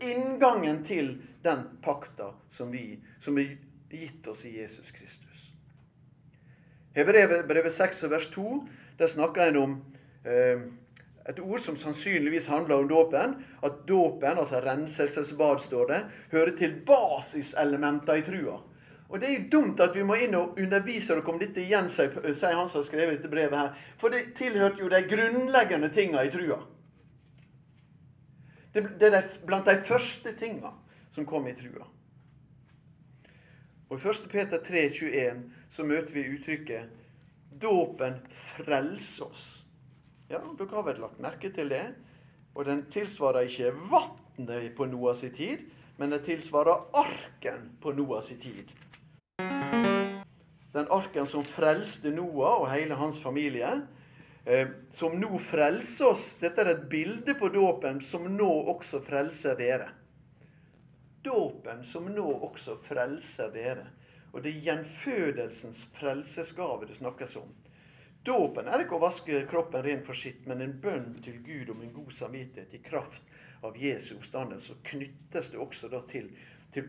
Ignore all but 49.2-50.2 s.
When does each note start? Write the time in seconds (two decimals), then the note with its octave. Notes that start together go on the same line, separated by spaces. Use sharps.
49.39 F#3
49.50 C#4
49.61 C#3
49.73 A#3
49.84 G3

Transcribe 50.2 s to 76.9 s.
Den arken som frelste Noah og hele hans familie. Eh, som nå frelser oss. Dette er et bilde på dåpen som nå også frelser dere. Dåpen som nå også frelser dere. Og det er gjenfødelsens frelsesgave det snakkes om. Dåpen er ikke å vaske kroppen ren for sitt, men en bønn til Gud om en god samvittighet i kraft av Jesu oppstandelse. Så knyttes det også da til, til